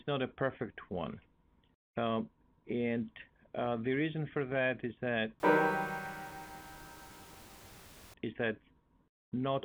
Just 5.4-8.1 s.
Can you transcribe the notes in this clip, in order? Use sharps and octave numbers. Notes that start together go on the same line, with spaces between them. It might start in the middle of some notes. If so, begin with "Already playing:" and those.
D#3 F#3 G3 G4 A#4 B4